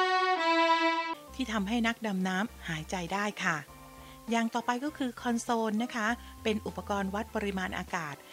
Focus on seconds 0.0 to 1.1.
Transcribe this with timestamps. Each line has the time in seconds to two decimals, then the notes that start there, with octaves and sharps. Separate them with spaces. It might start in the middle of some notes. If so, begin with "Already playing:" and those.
Already playing: F#4
0.38 E4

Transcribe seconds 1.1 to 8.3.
ที่ทำให้นักดำน้ำหายใจได้ค่ะอย่างต่อไปก็คือคอนโซลนะคะเป็นอุปกรณ์วัดปริมาณอากาศ